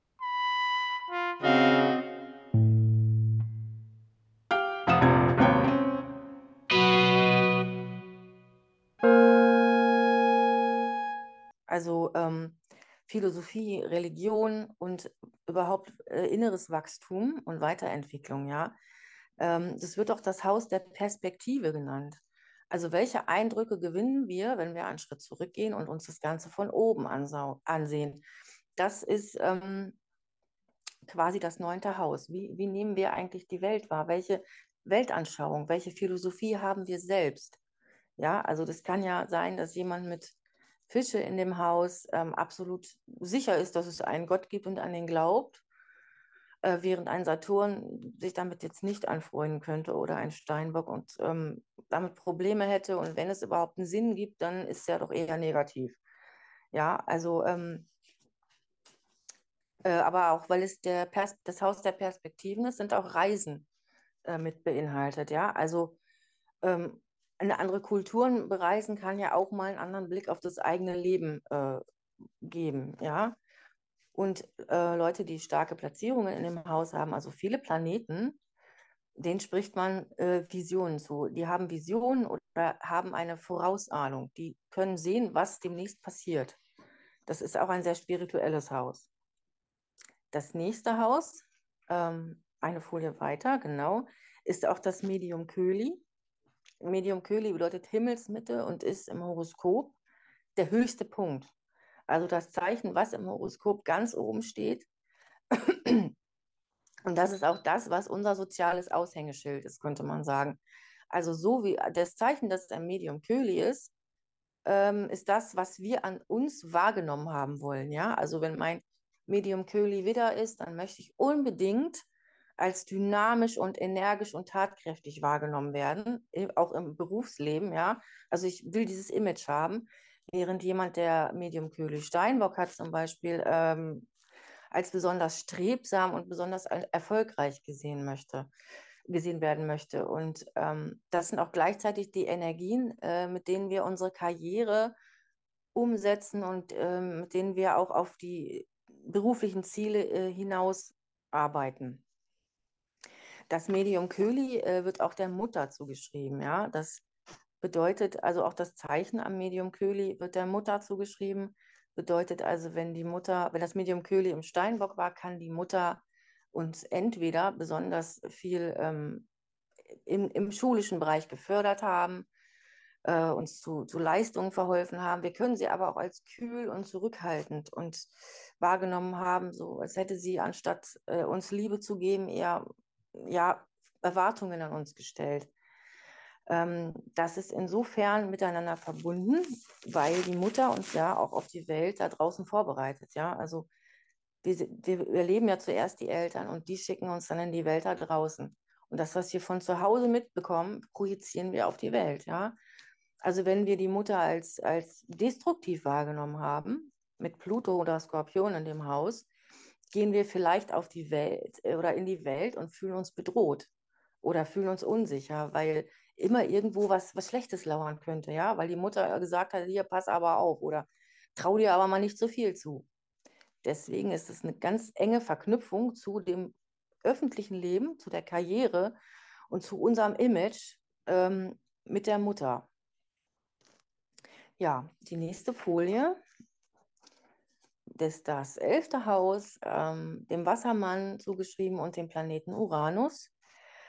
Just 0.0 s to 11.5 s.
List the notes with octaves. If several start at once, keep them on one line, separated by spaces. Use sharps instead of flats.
B5
F4
C#3 C4 F#4 D#5 F5
A2
G4 F5 G5 F6
F1 F3 F4 F#5 D#6 E7
F1 A#1 C3 G#6
G#1 D#2 C3 B3 C#5 G5
C4 C#4
B2 F#3 F#4 B4 D#5
A#3 A#4 C5 G#5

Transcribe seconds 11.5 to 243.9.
Also ähm, Philosophie, Religion und überhaupt äh, inneres Wachstum und Weiterentwicklung, ja. Ähm, das wird auch das Haus der Perspektive genannt. Also welche Eindrücke gewinnen wir, wenn wir einen Schritt zurückgehen und uns das Ganze von oben ansehen? Das ist ähm, quasi das neunte Haus. Wie, wie nehmen wir eigentlich die Welt wahr? Welche Weltanschauung, welche Philosophie haben wir selbst? Ja, also das kann ja sein, dass jemand mit Fische in dem Haus ähm, absolut sicher ist, dass es einen Gott gibt und an den glaubt. äh, während ein Saturn sich damit jetzt nicht anfreunden könnte oder ein Steinbock und ähm, damit Probleme hätte. Und wenn es überhaupt einen Sinn gibt, dann ist es ja doch eher negativ. Ja, also, ähm, äh, aber auch, weil es der das Haus der Perspektiven ist, sind auch Reisen äh, mit beinhaltet. Ja, also ähm, eine andere Kulturen bereisen kann ja auch mal einen anderen Blick auf das eigene Leben äh, geben. Ja, und äh, Leute, die starke Platzierungen in dem Haus haben, also viele Planeten, denen spricht man äh, Visionen zu. Die haben Visionen oder haben eine Vorausahnung. Die können sehen, was demnächst passiert. Das ist auch ein sehr spirituelles Haus. Das nächste Haus, ähm, eine Folie weiter, genau, ist auch das Medium Köli. Medium Köli bedeutet Himmelsmitte und ist im Horoskop der höchste Punkt. Also das Zeichen, was im Horoskop ganz oben steht. Und das ist auch das, was unser soziales Aushängeschild ist, könnte man sagen. Also so wie das Zeichen, dass es ein Medium Köli ist, ähm, ist das, was wir an uns wahrgenommen haben wollen. Ja, also wenn mein Medium Köli wieder ist, dann möchte ich unbedingt als dynamisch und energisch und tatkräftig wahrgenommen werden, auch im Berufsleben. Ja, also ich will dieses Image haben. Während jemand, der Medium Köhli Steinbock hat zum Beispiel, ähm, als besonders strebsam und besonders erfolgreich gesehen möchte, gesehen werden möchte. Und ähm, das sind auch gleichzeitig die Energien, äh, mit denen wir unsere Karriere umsetzen und äh, mit denen wir auch auf die beruflichen Ziele äh, hinaus arbeiten. Das Medium Köhli äh, wird auch der Mutter zugeschrieben, ja. Das bedeutet also auch das Zeichen am Medium Köhli wird der Mutter zugeschrieben. Bedeutet also, wenn die Mutter, wenn das Medium Köhli im Steinbock war, kann die Mutter uns entweder besonders viel ähm, im, im schulischen Bereich gefördert haben, äh, uns zu, zu Leistungen verholfen haben. Wir können sie aber auch als kühl und zurückhaltend und wahrgenommen haben, so als hätte sie anstatt äh, uns Liebe zu geben, eher ja, Erwartungen an uns gestellt. Ähm, das ist insofern miteinander verbunden, weil die Mutter uns ja auch auf die Welt da draußen vorbereitet. Ja, also wir, wir erleben ja zuerst die Eltern und die schicken uns dann in die Welt da draußen. Und das, was wir von zu Hause mitbekommen, projizieren wir auf die Welt. Ja, also wenn wir die Mutter als, als destruktiv wahrgenommen haben, mit Pluto oder Skorpion in dem Haus, gehen wir vielleicht auf die Welt äh, oder in die Welt und fühlen uns bedroht oder fühlen uns unsicher, weil immer irgendwo was, was Schlechtes lauern könnte, ja, weil die Mutter gesagt hat, hier, pass aber auf oder trau dir aber mal nicht so viel zu. Deswegen ist es eine ganz enge Verknüpfung zu dem öffentlichen Leben, zu der Karriere und zu unserem Image ähm, mit der Mutter. Ja, die nächste Folie ist das elfte Haus, ähm, dem Wassermann zugeschrieben und dem Planeten Uranus.